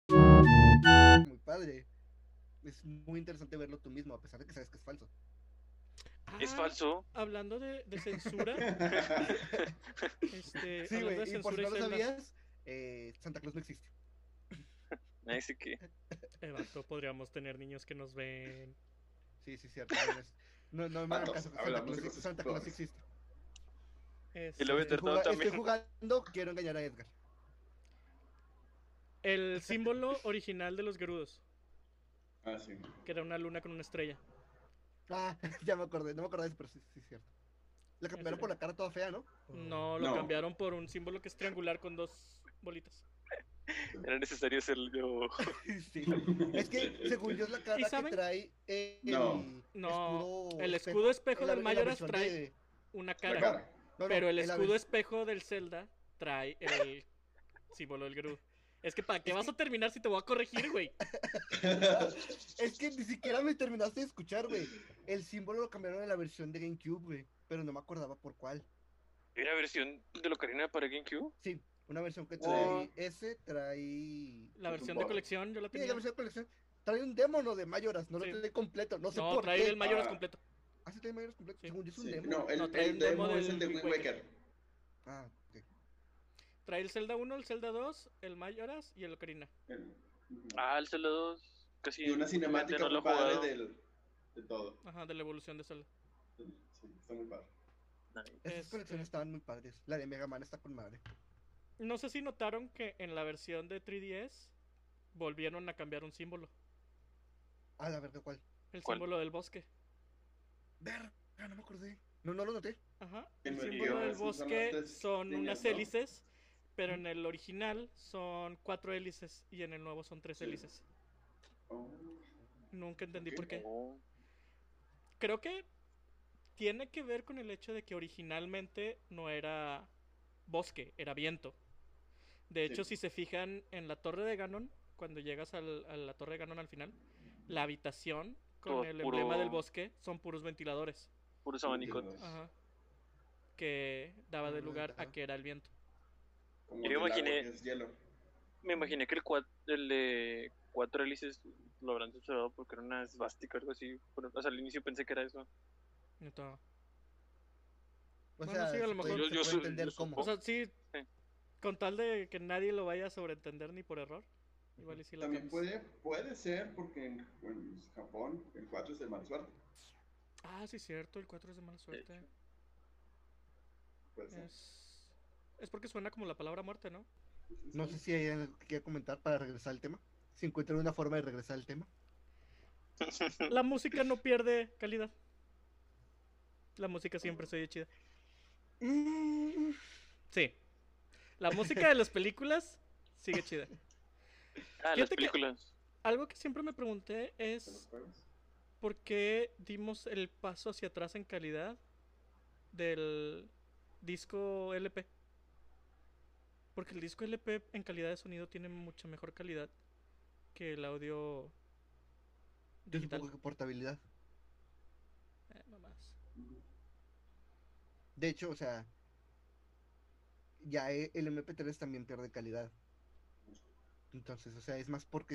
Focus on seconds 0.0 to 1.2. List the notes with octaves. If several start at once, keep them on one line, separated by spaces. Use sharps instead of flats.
D2 D#3 F#3 C#5
D2 A#2 A5
E2 E3 F#5 A5 F#6